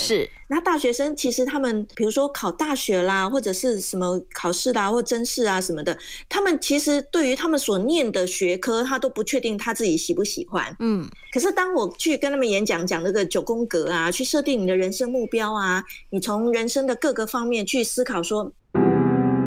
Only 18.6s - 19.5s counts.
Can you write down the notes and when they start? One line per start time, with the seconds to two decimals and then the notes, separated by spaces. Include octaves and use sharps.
18.74 E2 C3 F3 G3
18.95 B3
19.15 C4